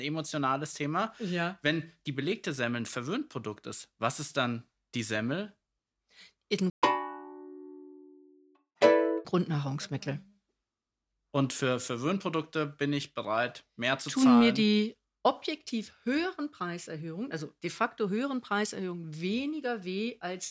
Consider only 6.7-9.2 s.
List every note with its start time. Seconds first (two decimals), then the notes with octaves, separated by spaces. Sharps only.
6.83 D4 F#4 G#5 A5 B5
8.82 E4 A4 B4 D5 E5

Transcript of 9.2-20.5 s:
Grundnahrungsmittel. Und für Verwöhnprodukte bin ich bereit, mehr zu Tun zahlen. mir die objektiv höheren Preiserhöhungen, also de facto höheren Preiserhöhungen, weniger weh als